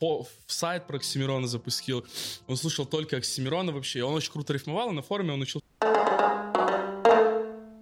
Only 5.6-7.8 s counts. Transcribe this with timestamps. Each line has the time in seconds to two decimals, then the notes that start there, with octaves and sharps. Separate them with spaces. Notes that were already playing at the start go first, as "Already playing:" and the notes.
5.82 A3
5.95 G#3
6.07 G3
6.19 G#3
6.55 F#3
6.68 G3
7.05 A#3
7.11 A3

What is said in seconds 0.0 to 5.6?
фо- сайт про Оксимирона запустил, он слушал только Оксимирона вообще, и он очень круто рифмовал, и на форуме он учил